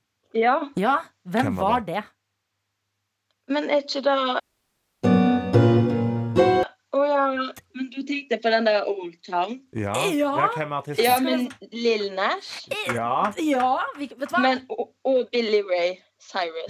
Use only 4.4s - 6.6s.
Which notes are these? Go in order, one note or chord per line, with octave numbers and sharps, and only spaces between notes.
F#2 B3 D5
A#2 C#3 F4 B4
A#2
E4 F#4 C5 F#5